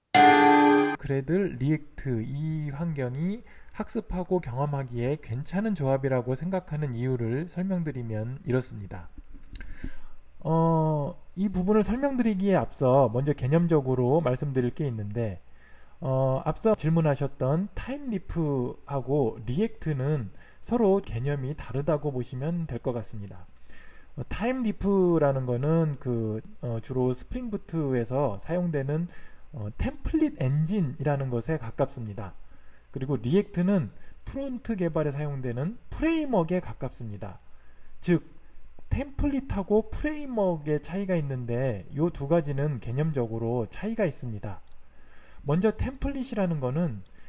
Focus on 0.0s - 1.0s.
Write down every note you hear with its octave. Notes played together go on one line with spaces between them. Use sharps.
D3 D4 F4 G#4 F#5 G5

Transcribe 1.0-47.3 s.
Gradle, React 이 환경이 학습하고 경험하기에 괜찮은 조합이라고 생각하는 이유를 설명드리면 이렇습니다. 어, 이 부분을 설명드리기에 앞서 먼저 개념적으로 말씀드릴 게 있는데 어, 앞서 질문하셨던 Thymeleaf하고 React는 서로 개념이 다르다고 보시면 될것 같습니다. 어, Thymeleaf라는 거는 그 어, 주로 Spring Boot에서 사용되는 어, template 엔진이라는 것에 가깝습니다. 그리고 React는 front 개발에 사용되는 framework에 가깝습니다. 즉 template하고 framework의 차이가 있는데 이두 가지는 개념적으로 차이가 있습니다. 먼저 template이라는 거는